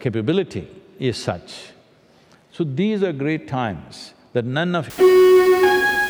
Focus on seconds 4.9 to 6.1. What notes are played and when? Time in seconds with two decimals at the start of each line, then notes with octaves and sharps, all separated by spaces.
4.99 F#4
5.63 G#5